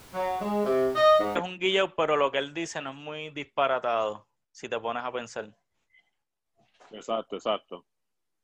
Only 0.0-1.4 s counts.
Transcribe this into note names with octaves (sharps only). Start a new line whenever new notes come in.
F#3
G#3
C3
D#5
G#2